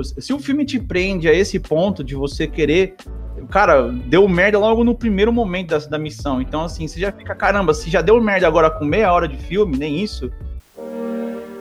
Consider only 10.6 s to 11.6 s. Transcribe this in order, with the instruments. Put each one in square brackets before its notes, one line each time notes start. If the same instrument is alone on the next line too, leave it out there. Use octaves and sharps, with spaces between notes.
[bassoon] D#2 [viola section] G3 A#3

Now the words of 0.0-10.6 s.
Se o filme te prende a esse ponto de você querer cara, deu merda logo no primeiro momento da, da missão. Então, assim, você já fica, caramba, se já deu merda agora com meia hora de filme, nem isso,